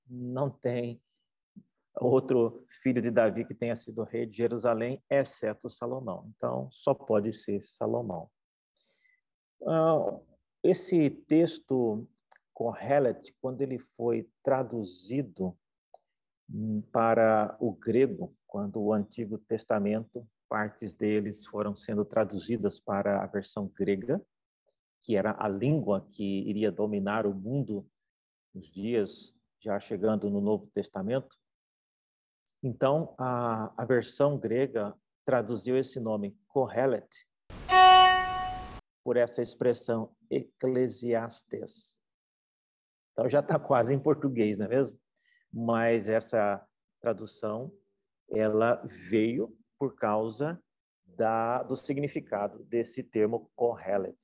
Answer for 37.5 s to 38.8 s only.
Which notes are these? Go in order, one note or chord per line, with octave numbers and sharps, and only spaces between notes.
F#4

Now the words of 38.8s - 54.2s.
por essa expressão Eclesiastes. Então, já está quase em português, não é mesmo? Mas essa tradução, ela veio por causa da, do significado desse termo Kohelet.